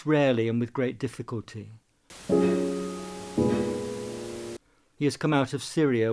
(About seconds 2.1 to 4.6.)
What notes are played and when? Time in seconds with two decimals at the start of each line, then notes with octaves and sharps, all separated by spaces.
2.29 F#3 C#4 F4 G#4
3.37 A#2 G#3 B3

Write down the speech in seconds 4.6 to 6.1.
He has come out of Syria